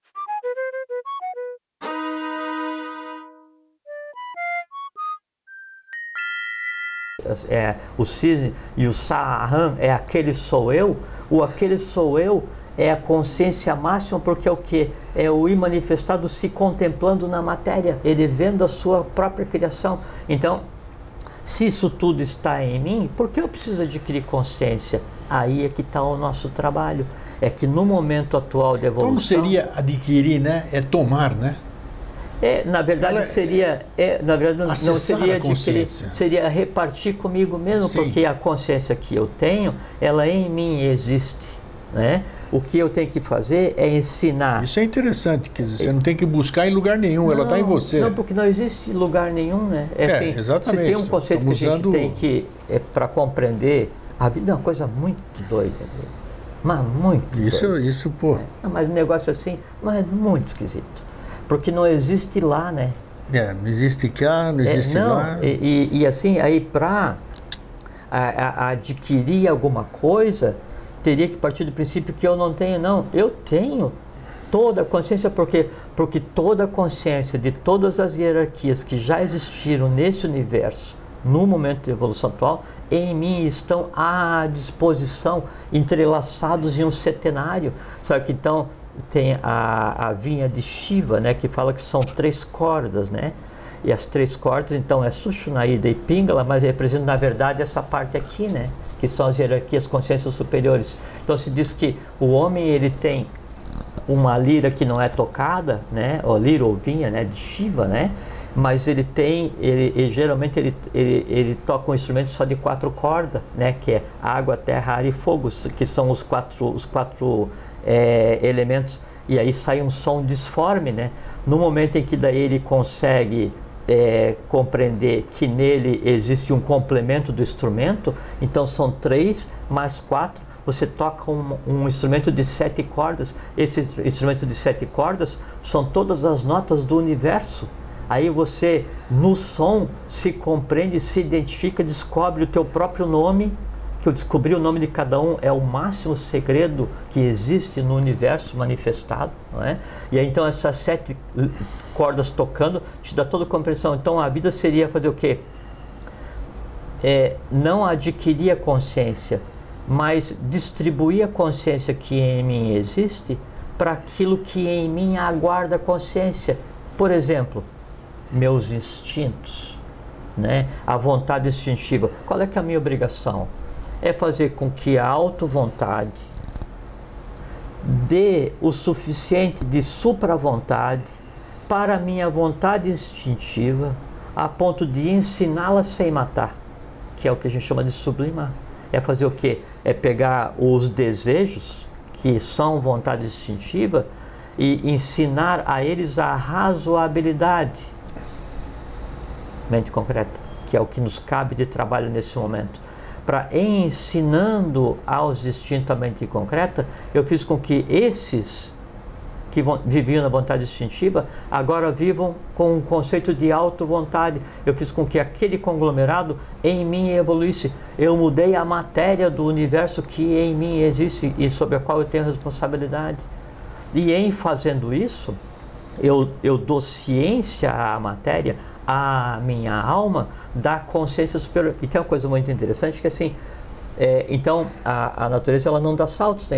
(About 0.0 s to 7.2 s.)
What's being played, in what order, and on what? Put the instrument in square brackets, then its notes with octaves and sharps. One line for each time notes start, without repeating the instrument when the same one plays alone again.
[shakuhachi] D6
G#5
B4
C5
C5
B4
C#6
F#5
B4
[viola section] D#4 B4
[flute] D5
B5
F5
C#6
D#6
[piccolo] G6
[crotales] A#6
[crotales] F6 A6 E7 [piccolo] B6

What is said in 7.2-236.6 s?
é, o cisne e o Sahan é aquele sou eu, o aquele sou eu é a consciência máxima porque é o que? É o I manifestado se contemplando na matéria, ele vendo a sua própria criação. Então, se isso tudo está em mim, por que eu preciso adquirir consciência? Aí é que está o nosso trabalho. É que no momento atual de evolução. Como seria adquirir, né? É tomar, né? É, na verdade Ela seria, é, na verdade não, seria adquirir, seria repartir comigo mesmo, Sim. porque a consciência que eu tenho, ela em mim existe, né? O que eu tenho que fazer é ensinar. Isso é interessante, quer dizer, você não tem que buscar em lugar nenhum, não, ela está em você. Não, porque não existe lugar nenhum, né? É, é assim, exatamente. Você tem um conceito Estamos que a gente usando... tem que, é, para compreender, a vida é uma coisa muito doida, mas muito Isso, doida. isso, pô. É, mas um negócio assim, mas é muito esquisito. Porque não existe lá, né? É, não existe cá, não é, existe é, não, lá. E, e, e assim, aí para adquirir alguma coisa, teria que partir do princípio que eu não tenho, não. Eu tenho toda a consciência, porque, porque toda a consciência de todas as hierarquias que já existiram nesse universo, no momento de evolução atual, em mim estão à disposição, entrelaçados em um centenário. Sabe que então tem a, a vinha de Shiva, né, que fala que são três cordas, né? E as três cordas, então, é Sushunaída e Pingala, mas representam, na verdade, essa parte aqui, né? Que são as hierarquias consciências superiores. Então, se diz que o homem, ele tem uma lira que não é tocada, né? Ou lira ou vinha, né? De Shiva, né? Mas ele tem, ele, ele geralmente ele, ele, ele, toca um instrumento só de quatro cordas, né? Que é água, terra, ar e fogo, que são os quatro, os quatro é, elementos e aí sai um som disforme, né? No momento em que daí ele consegue é, compreender que nele existe um complemento do instrumento, então são três mais quatro. Você toca um, um instrumento de sete cordas. Esse instrumento de sete cordas são todas as notas do universo. Aí você, no som, se compreende, se identifica, descobre o teu próprio nome que eu descobri o nome de cada um é o máximo segredo que existe no universo manifestado, não é? E aí, então essas sete cordas tocando te dá toda a compreensão. Então a vida seria fazer o quê? É, não adquirir a consciência, mas distribuir a consciência que em mim existe para aquilo que em mim aguarda consciência. Por exemplo, meus instintos, né? a vontade instintiva. Qual é que é a minha obrigação? é fazer com que a auto-vontade dê o suficiente de supra-vontade para a minha vontade instintiva, a ponto de ensiná-la sem matar, que é o que a gente chama de sublimar. É fazer o quê? É pegar os desejos, que são vontade instintiva, e ensinar a eles a razoabilidade. Mente concreta, que é o que nos cabe de trabalho nesse momento para ensinando aos distintamente concreta, eu fiz com que esses que viviam na vontade instintiva agora vivam com um conceito de auto-vontade. Eu fiz com que aquele conglomerado em mim evoluísse. Eu mudei a matéria do universo que em mim existe e sobre a qual eu tenho responsabilidade. E em fazendo isso, eu, eu dou ciência à matéria, a minha alma da consciência superior. E tem uma coisa muito interessante que assim, é, então a, a, natureza ela não dá saltos, né?